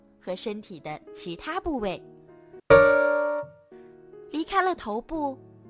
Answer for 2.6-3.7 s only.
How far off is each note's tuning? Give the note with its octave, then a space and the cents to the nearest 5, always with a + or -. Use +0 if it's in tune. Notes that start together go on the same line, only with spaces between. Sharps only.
D4 +5 A#4 +0 C#5 +0